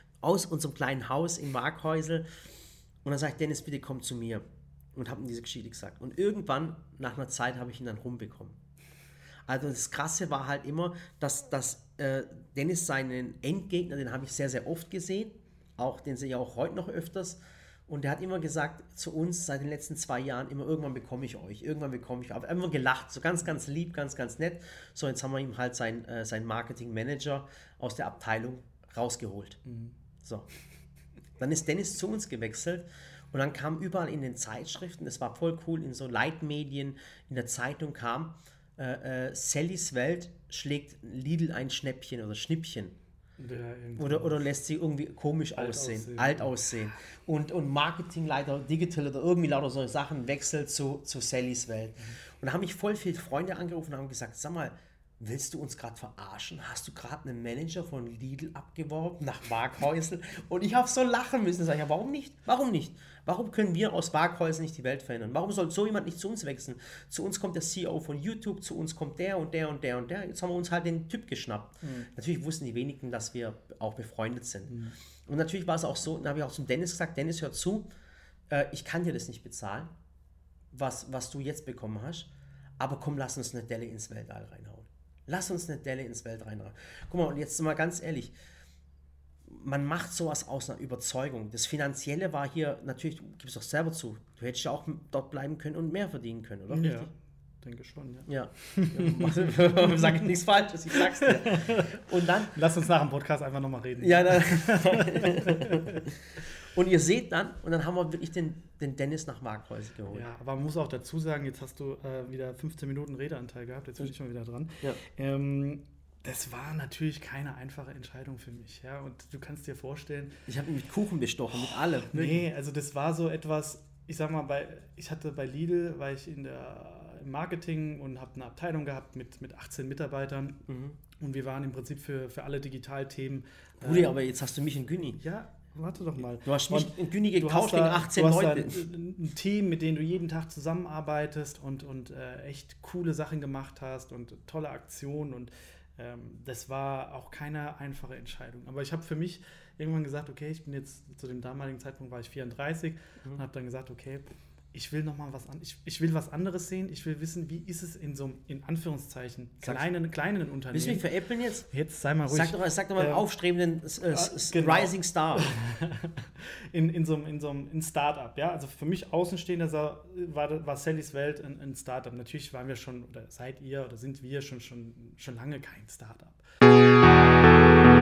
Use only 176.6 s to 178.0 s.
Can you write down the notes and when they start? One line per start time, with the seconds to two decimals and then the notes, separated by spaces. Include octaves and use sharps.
176.61 B2 G#4
177.03 E2 F#4
177.43 E2 A4
177.84 B2